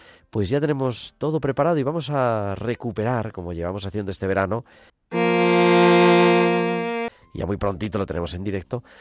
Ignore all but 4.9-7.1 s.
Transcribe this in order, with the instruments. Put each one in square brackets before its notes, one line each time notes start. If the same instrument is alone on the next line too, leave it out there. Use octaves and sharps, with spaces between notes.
[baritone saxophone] F3 [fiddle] A#3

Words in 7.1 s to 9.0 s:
y ya muy prontito lo tenemos en directo,